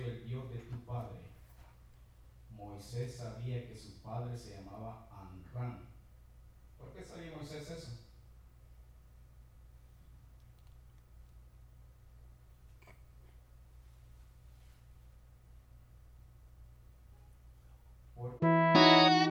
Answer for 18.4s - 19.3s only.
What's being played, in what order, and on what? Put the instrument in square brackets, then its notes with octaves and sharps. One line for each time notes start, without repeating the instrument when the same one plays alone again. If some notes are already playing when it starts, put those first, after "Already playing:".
[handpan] E3 [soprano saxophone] E4
[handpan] D#4 [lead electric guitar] F#4 [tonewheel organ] C#5 A#5 D#6